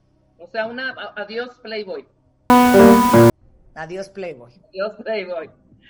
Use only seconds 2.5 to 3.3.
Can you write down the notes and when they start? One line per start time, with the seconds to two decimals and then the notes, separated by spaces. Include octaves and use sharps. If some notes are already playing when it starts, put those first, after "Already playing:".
Already playing: B3
2.74 G3
2.79 A#3
3.13 A#2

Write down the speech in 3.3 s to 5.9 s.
Adiós, Playboy. Adiós Playboy.